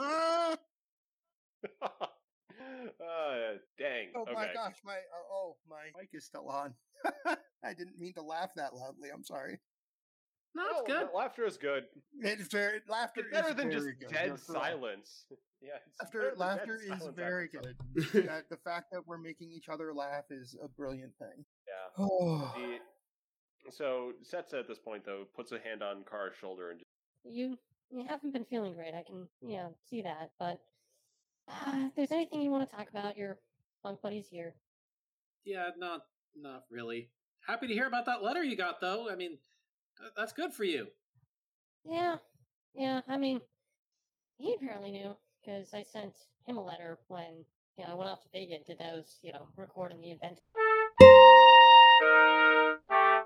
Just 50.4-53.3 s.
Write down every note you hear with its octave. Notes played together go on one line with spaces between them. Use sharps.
A4
C5 A#5
D#4 A#4
A3 G4